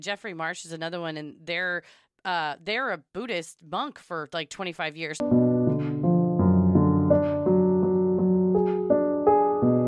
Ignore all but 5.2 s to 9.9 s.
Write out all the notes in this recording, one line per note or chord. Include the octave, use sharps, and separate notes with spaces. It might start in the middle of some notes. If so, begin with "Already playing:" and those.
Already playing: B3 D4
B2
D3
F3
F#2
D3
D4
F#3
F#3
F#3
G#4
D4
G#4
B2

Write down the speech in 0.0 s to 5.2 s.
Jeffrey Marsh is another one, and they're. Uh, they're a Buddhist monk for like 25 years.